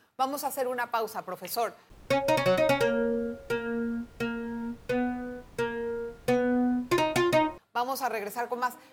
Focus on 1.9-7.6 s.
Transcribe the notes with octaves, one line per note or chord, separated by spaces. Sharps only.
C#4
D#4
C#4
F#3
D#4
C#4
A#3
A#3
A#3
B3
A#3
B3
F4
D#4
F4
D#4